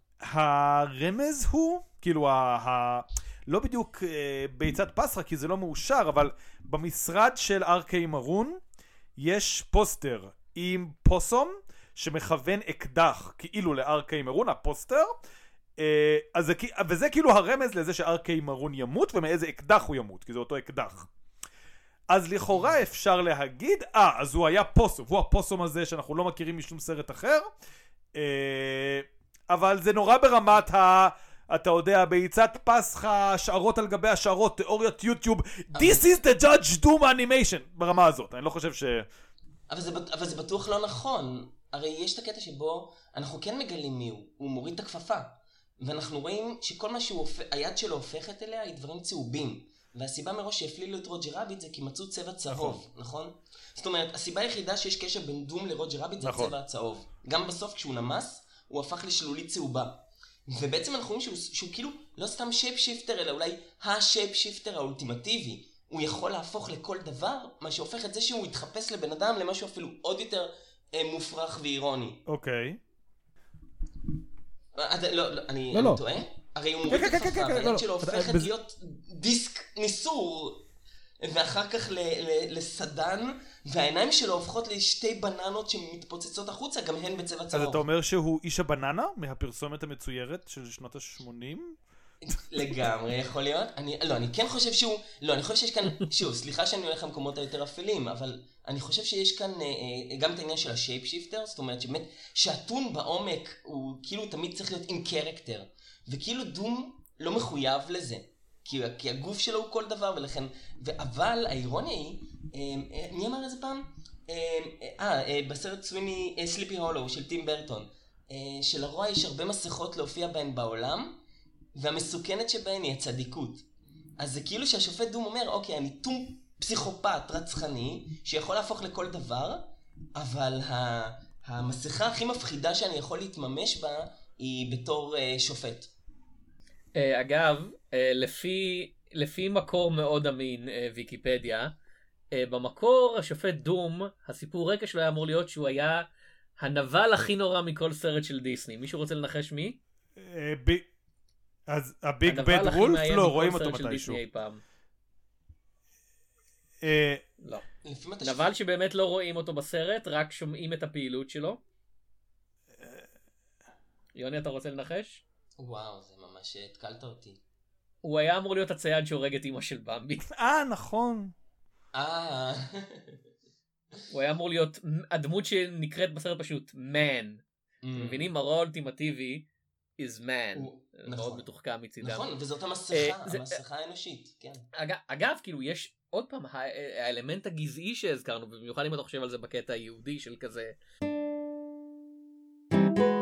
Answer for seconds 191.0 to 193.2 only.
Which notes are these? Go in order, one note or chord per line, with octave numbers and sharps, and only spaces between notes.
D4
E3 G3 C4 D#4
G#3 F#4 B4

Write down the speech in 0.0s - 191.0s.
הרמז הוא, כאילו, ה... ה... לא בדיוק אה, ביצת פסרה, כי זה לא מאושר, אבל במשרד של ארקי מרון יש פוסטר עם פוסום שמכוון אקדח כאילו לארקי מרון, הפוסטר. אה, אז זה, וזה כאילו הרמז לזה שארקי מרון ימות ומאיזה אקדח הוא ימות, כי זה אותו אקדח. אז לכאורה אפשר להגיד, אה, אז הוא היה פוסום, הוא הפוסום הזה שאנחנו לא מכירים משום סרט אחר, אה, אבל זה נורא ברמת ה... אתה יודע, ביצת פסחה, השערות על גבי השערות, תיאוריית יוטיוב, This is the judge doom animation, ברמה הזאת, אני לא חושב ש... אבל זה, אבל זה בטוח לא נכון. הרי יש את הקטע שבו אנחנו כן מגלים מי הוא, הוא מוריד את הכפפה. ואנחנו רואים שכל מה שהיד שלו הופכת אליה היא דברים צהובים. והסיבה מראש שהפלילו את רוג'ר רביט זה כי מצאו צבע צהוב, נכון? נכון? זאת אומרת, הסיבה היחידה שיש קשר בין דום לרוג'ר ראביט זה נכון. הצבע הצהוב. גם בסוף כשהוא נמס, הוא הפך לשלולית צהובה. ובעצם אנחנו רואים שהוא, שהוא כאילו לא סתם shape shifter, אלא אולי ה shape shifter האולטימטיבי. הוא יכול להפוך לכל דבר, מה שהופך את זה שהוא יתחפש לבן אדם למשהו אפילו עוד יותר אה, מופרך ואירוני. אוקיי. אה, לא, לא, אני, לא, לא. טועה? הרי הוא מוריד את הכפפה, והיד שלו הופכת להיות דיסק ניסור ואחר כך ל- ל- לסדן, והעיניים שלו הופכות לשתי בננות שמתפוצצות החוצה, גם הן בצבע אז צהוב. אתה אומר שהוא איש הבננה מהפרסומת המצוירת של שנות ה-80? לגמרי יכול להיות. אני, לא, אני כן חושב שהוא, לא, אני חושב שיש כאן, שוב, סליחה שאני הולך למקומות היותר אפלים, אבל אני חושב שיש כאן אה, אה, גם את העניין של ה shape shifter, זאת אומרת שבאמת, שהטון בעומק הוא כאילו תמיד צריך להיות עם character, וכאילו דום לא מחויב לזה. כי, כי הגוף שלו הוא כל דבר, ולכן, ו- אבל האירוניה היא, אה, אה, מי אמר את זה פעם? אה, אה, אה, בסרט סוויני, אה, סליפי הולו של טים ברטון, אה, שלרוע יש הרבה מסכות להופיע בהן בעולם, והמסוכנת שבהן היא הצדיקות. אז זה כאילו שהשופט דום אומר, אוקיי, אני טום פסיכופת רצחני, שיכול להפוך לכל דבר, אבל ה- המסכה הכי מפחידה שאני יכול להתממש בה, היא בתור uh, שופט. אה, אגב, אה, לפי, לפי מקור מאוד אמין, אה, ויקיפדיה, אה, במקור השופט דום, הסיפור רקע שלו היה אמור להיות שהוא היה הנבל הכי נורא מכל סרט של דיסני. מישהו רוצה לנחש מי? אה, ב- אז הביג בד וולף? לא, רואים אותו מתישהו. אה, לא. נבל שבאמת לא רואים אותו בסרט, רק שומעים את הפעילות שלו. יוני, אתה רוצה לנחש? וואו, זה ממש התקלת אותי. הוא היה אמור להיות הצייד שהורג את אמא של במבי. אה, נכון. אה, הוא היה אמור להיות הדמות שנקראת בסרט פשוט man. אתם מבינים? הרוע האולטימטיבי is man. הוא- מאוד נכון. מתוחכם מצידם. נכון, וזאת אה, המסכה, זה- המסכה האנושית, כן. אגב, אגב, כאילו יש עוד פעם האלמנט הגזעי שהזכרנו, במיוחד אם אתה חושב על זה בקטע היהודי של כזה